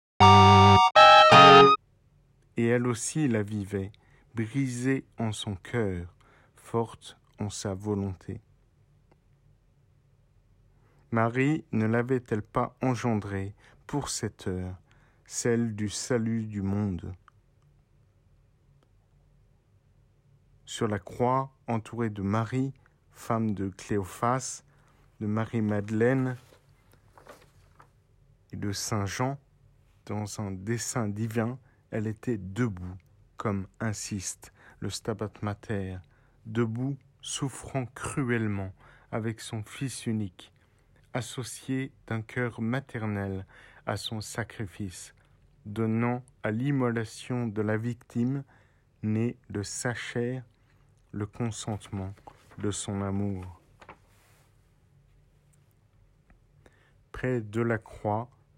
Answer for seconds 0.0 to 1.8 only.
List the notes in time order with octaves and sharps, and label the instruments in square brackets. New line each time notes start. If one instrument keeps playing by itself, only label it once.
[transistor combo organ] G2 [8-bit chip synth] F#5 A#5 D6
[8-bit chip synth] D#5 [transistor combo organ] G5 G#5 [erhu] E6
[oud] C#3 F#3 G#4 [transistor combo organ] A4 F5 G5 [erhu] D#6